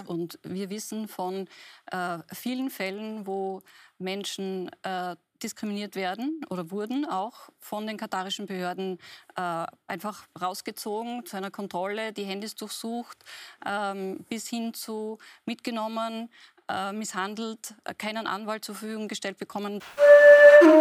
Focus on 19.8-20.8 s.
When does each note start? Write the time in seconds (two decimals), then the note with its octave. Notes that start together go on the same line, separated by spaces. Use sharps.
19.99 D5
20.61 F4
20.65 D#4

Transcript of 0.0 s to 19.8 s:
und wir wissen von äh, vielen Fällen, wo Menschen äh, diskriminiert werden oder wurden auch von den katarischen Behörden äh, einfach rausgezogen zu einer Kontrolle, die Handys durchsucht, ähm, bis hin zu mitgenommen äh, misshandelt, äh, keinen Anwalt zur Verfügung gestellt bekommen.